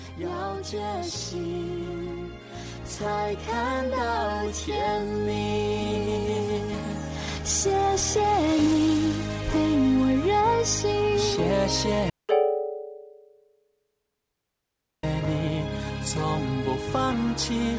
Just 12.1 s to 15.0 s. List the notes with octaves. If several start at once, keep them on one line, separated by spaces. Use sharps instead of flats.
G#4 A4 C#5 D5 F#5 G5